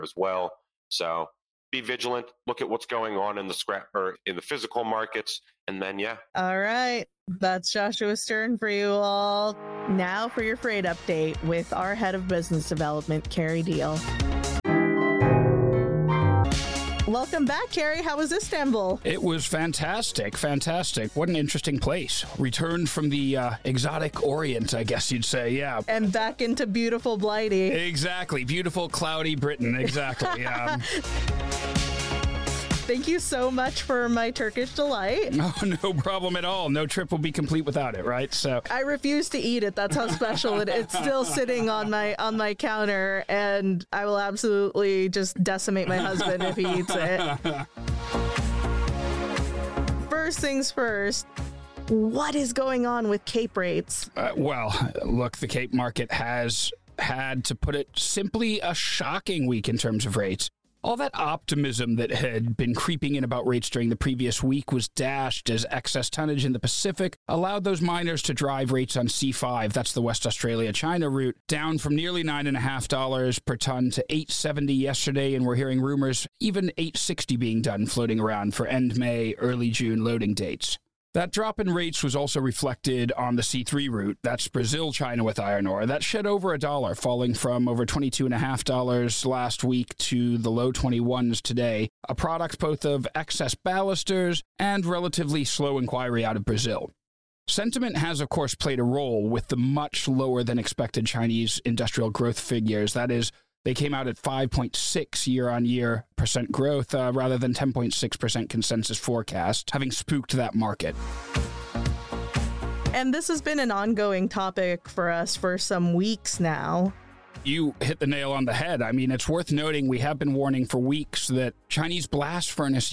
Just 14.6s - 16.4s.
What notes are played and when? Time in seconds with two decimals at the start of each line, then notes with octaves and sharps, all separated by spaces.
14.64 E3 G#3 D4 E4 G4
14.97 E5 C6
15.20 D#1 G#1 B2 F#4 C5 G#5
15.73 A3
16.08 A#5 C6 D6 E6 G6 C7
16.21 G2